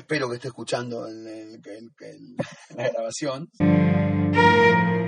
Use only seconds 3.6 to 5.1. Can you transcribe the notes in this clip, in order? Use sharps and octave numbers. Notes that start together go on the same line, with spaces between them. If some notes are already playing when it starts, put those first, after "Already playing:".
Already playing: G2 D3 F3
A2 F3 A#4